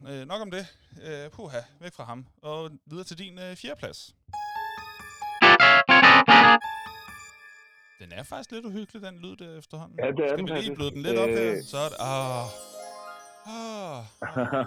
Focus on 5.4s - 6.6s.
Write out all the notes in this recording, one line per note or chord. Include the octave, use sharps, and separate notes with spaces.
E4 F4 G4 A4 B4 D5
C#5 E5 F5
C4 F4 C#5
C4 C#4 A4 B4 D5 D#5
A#3 C#4 D4 G#4 A#4 B4
A#3 D4 G#4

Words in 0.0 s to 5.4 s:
Øh, nok om det. Øh, puha, væk fra ham. Og videre til din øh, fjerdeplads.